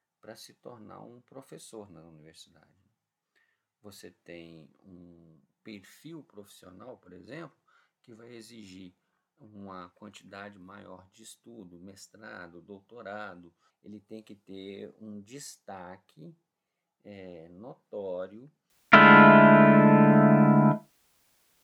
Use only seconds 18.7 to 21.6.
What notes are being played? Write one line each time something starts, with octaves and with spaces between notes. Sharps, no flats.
D3 G#3 A3 E4 F4